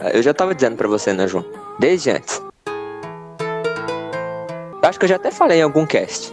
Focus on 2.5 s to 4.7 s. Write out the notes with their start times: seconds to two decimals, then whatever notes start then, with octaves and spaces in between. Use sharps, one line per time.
2.66 A2 G#4
3.03 E3
3.39 E3 A4
3.64 A#4
3.76 A2
3.88 B4
4.13 E3 C5
4.49 E3